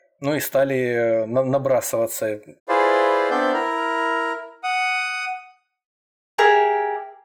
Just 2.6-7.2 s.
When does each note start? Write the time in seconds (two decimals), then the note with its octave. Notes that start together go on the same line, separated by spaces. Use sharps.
2.69 E4 F4 G#4 B4 C5 D5
3.30 B3 C4 D4 D5 E5 G6
3.53 E4 A#4
4.63 F#5 D#6
6.38 G4 G#4 A#4 E5